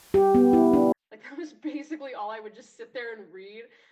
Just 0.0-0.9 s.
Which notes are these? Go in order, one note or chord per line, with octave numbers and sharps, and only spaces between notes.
G4
B3
E4
D4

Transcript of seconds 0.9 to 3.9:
Like that was basically all I would just sit there and read,